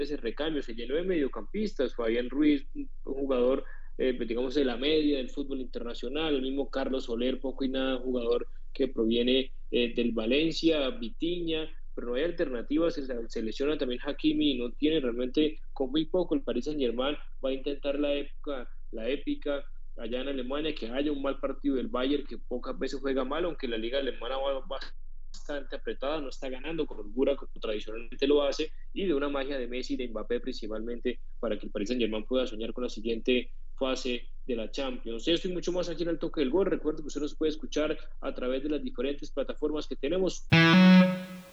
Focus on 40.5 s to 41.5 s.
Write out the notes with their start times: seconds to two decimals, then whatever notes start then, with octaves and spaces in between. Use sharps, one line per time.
40.53 E3
40.73 F#3